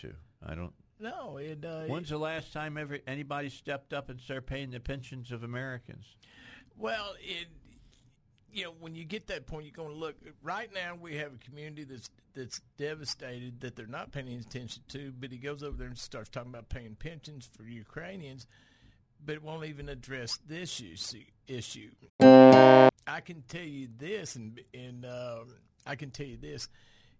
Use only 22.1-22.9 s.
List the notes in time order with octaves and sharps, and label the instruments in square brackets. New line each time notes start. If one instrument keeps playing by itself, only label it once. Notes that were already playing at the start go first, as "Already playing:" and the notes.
[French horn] C3 [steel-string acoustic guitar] C4
[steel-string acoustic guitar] D#4